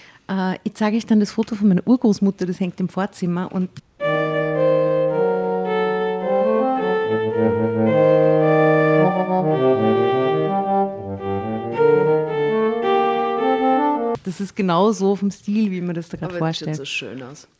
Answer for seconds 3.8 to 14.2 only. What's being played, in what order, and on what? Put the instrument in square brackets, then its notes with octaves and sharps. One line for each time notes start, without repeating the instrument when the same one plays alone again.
[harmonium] D#3 [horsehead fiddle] D5
[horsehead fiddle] C5
[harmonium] F#3 [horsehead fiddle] A#4
[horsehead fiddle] A4
[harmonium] G3 [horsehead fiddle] C5
[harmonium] A3
A#3
C4
[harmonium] F#3 [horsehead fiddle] A4
[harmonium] A2
A2
[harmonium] A2 [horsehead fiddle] A#4
[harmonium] G2
A2
A2
[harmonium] D#3 [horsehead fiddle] C5
[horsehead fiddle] D5
[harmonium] F#3
F#3
F#3
D#3
[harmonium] C3 [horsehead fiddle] G4
[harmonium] A2
A#2
C3
D3
D#3
G3
G3
A2
G2
[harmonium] G2 [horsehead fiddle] G4
[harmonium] A2
A#2
[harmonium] D3 [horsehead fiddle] A#4
[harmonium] F#3
D#3
[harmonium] D3 [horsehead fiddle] A4
[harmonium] A3
A#3
[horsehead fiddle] G4
[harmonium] C4 [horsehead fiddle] A4
[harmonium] C4
D4
A#3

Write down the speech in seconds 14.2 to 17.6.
das ist genau so vom Stil, wie man das da gerade Aber das sieht vorstellt. so schön aus.